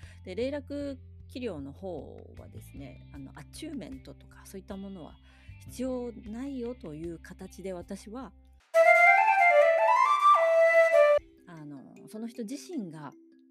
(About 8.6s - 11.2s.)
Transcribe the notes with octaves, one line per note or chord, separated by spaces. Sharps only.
E5
F5
F5
G5
A5
G5
F5
D5
E5
A5
B5
C6
D6
D6
E5
D5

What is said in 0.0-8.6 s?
で霊楽器量の方はですねあのアチューンメントとかそういったものは必要ないよという形で私は